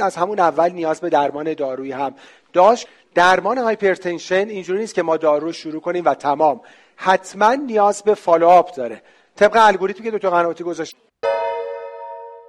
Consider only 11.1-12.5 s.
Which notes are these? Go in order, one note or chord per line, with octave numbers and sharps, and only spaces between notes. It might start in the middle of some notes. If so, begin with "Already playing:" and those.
A#4 C#5 E5 A#5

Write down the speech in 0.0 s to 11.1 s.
از همون اول نیاز به درمان دارویی هم داشت. درمان hypertension اینجوری نیست که ما دارو شروع کنیم و تمام. حتما نیاز به follow-up داره. طبق الگوریتمی که دکتر قنواتی گذاشت.